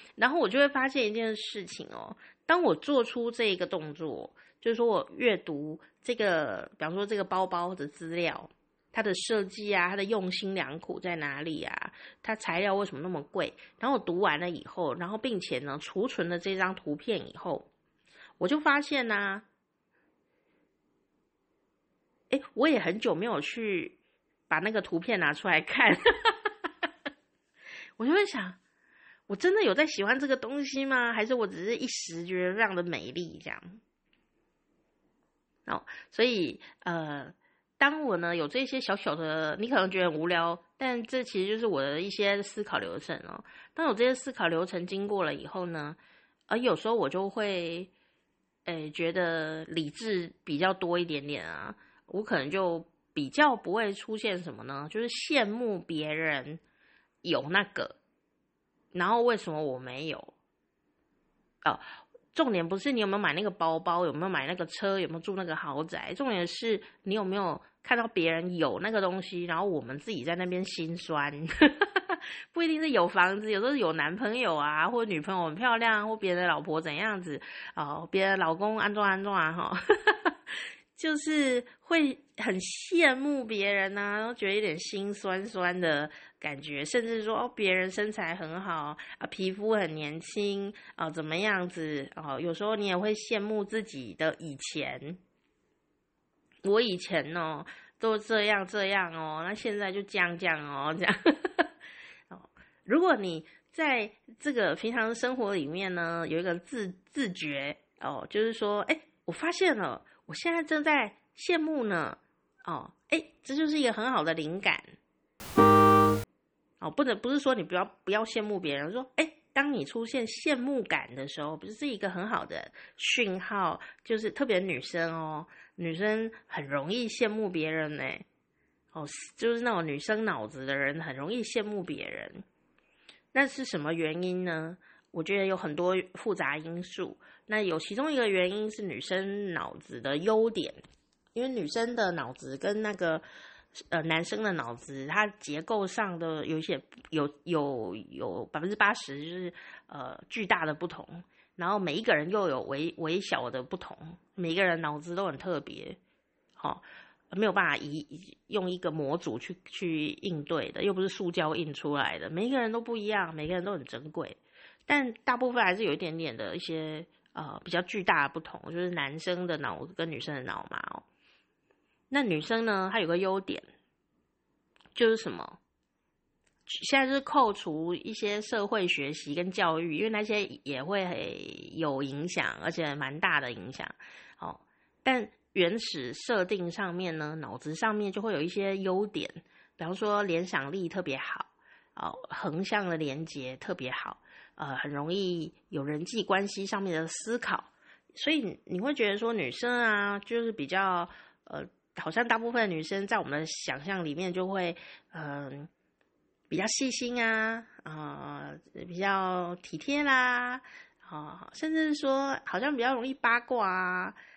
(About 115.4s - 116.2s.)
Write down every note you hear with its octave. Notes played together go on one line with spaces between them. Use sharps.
G#2 G4 A#4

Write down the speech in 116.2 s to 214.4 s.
哦，不能不是说你不要不要羡慕别人，说，哎，当你出现羡慕感的时候，不是一个很好的讯号，就是特别女生哦，女生很容易羡慕别人呢，哦，就是那种女生脑子的人很容易羡慕别人，那是什么原因呢？我觉得有很多复杂因素，那有其中一个原因是女生脑子的优点。因为女生的脑子跟那个呃男生的脑子，它结构上的有一些有有有百分之八十就是呃巨大的不同，然后每一个人又有微微小的不同，每一个人脑子都很特别，好、没有办法一用一个模组去去应对的，又不是塑胶印出来的，每一个人都不一样，每个人都很珍贵，但大部分还是有一点点的一些呃比较巨大的不同，就是男生的脑子跟女生的脑嘛。那女生呢？她有个优点，就是什么？现在是扣除一些社会学习跟教育，因为那些也会有影响，而且蛮大的影响。哦，但原始设定上面呢，脑子上面就会有一些优点，比方说联想力特别好，哦，横向的连接特别好，呃，很容易有人际关系上面的思考，所以你会觉得说女生啊，就是比较呃。好像大部分女生在我们想象里面就会，嗯、呃，比较细心啊，啊、比较体贴啦，啊、甚至是说好像比较容易八卦啊，